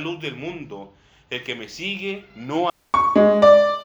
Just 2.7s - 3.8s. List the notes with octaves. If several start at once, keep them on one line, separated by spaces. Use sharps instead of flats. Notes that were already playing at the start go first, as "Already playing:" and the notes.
C#6
G#3
D5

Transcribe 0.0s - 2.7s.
luz del mundo. El que me sigue no